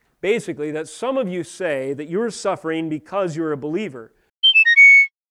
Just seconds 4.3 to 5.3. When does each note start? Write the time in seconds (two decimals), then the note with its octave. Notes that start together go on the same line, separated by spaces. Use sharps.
4.43 G7
4.54 E7
4.65 A#6
4.76 C#7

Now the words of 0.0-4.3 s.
Basically, that some of you say that you're suffering because you're a believer,